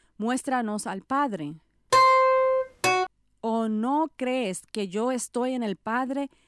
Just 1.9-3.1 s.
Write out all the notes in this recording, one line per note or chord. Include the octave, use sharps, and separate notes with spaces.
C5
F#4